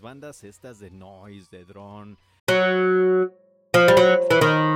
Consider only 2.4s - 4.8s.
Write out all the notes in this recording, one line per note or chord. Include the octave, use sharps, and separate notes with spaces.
F#3
F3
G3
F#3
E3
D#3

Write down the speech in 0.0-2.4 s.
bandas estas de noise, de drone,